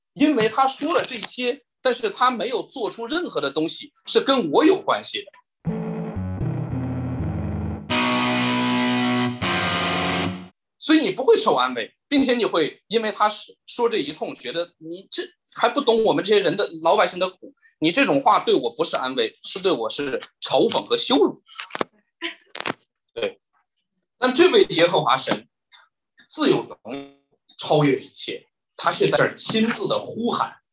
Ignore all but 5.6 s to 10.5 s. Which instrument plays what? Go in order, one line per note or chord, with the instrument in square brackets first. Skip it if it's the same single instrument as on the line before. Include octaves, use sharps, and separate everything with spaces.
[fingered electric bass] E3 F3 A3
F#2
G2 B2 D#3 E3
F2 B2 C4
E2 G#2 D#3
[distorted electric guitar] B2 D#4
F#2 F3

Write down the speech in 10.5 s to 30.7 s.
所以你不会受安慰，并且你会因为他说说这一通，觉得你这还不懂我们这些人的老百姓的苦。你这种话对我不是安慰，是对我是嘲讽和羞辱。对，但这位耶和华神自有能超越一切。他却在这儿亲自的呼喊